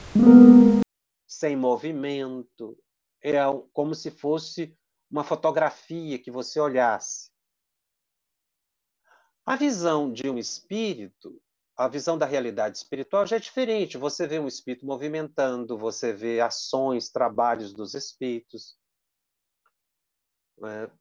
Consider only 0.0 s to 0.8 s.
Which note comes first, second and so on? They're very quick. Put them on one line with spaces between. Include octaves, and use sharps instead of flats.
G#3 A#3 B3 A#4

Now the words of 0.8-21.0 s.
sem movimento. É como se fosse uma fotografia que você olhasse. A visão de um espírito a visão da realidade espiritual já é diferente. Você vê um espírito movimentando, você vê ações, trabalhos dos espíritos. É,